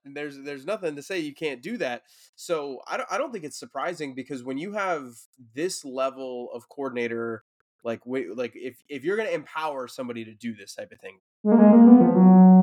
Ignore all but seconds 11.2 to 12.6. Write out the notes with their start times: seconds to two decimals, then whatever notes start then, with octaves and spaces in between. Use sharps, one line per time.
11.44 G#3
11.52 A#3
11.58 G#3
11.73 A#3
11.87 B3
12.01 F3
12.15 F#3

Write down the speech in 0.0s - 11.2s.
There's there's nothing to say you can't do that. So I don't I don't think it's surprising because when you have this level of coordinator, like like if if you're going to empower somebody to do this type of thing,